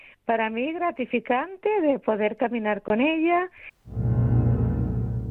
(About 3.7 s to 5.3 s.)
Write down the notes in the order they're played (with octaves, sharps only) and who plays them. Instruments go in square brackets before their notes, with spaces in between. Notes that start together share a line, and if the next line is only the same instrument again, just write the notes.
[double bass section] F1 B1 A#2